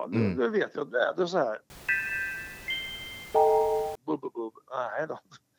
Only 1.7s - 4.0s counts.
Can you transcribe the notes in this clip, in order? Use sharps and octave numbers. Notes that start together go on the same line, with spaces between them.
G6 A6 B6 D#7 E7
C7 G7
A4 D#5 G5 G#5 A#5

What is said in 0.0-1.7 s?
Mm. Nu, nu vet jag att det är så här.